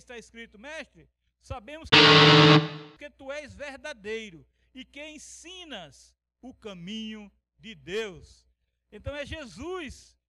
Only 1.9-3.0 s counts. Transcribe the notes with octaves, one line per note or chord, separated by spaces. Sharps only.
D3 D#3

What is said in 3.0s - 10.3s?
que tu és verdadeiro e que ensinas o caminho de Deus. Então é Jesus